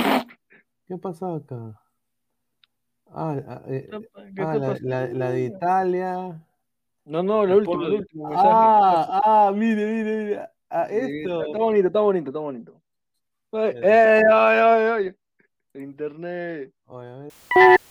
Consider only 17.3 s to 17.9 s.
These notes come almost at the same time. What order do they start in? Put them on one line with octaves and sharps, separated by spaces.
B5 F#4 A5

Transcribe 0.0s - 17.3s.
¿Qué ha pasado acá? Ah, ah, eh, ¿Qué ah, la, la- la de Italia. No, no, el último, el último mensaje. Ah, ah, mire, mire, mire. Ah, Sí, esto. Está bonito, está bonito, está bonito. Ay, Espera. ¡Eh, ay, ay, ay! Internet. Oye, a ver,